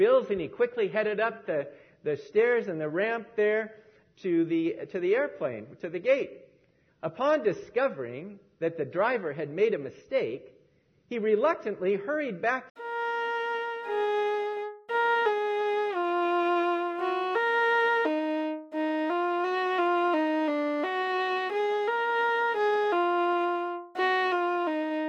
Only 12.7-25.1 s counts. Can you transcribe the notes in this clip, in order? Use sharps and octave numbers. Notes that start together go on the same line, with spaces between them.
A#4
G#4
A#4
G#4
F4
F#4
A#4
D#4
D#4
F4
F#4
F4
D#4
D4
F#4
G#4
A#4
G#4
F4
F#4
F4
D#4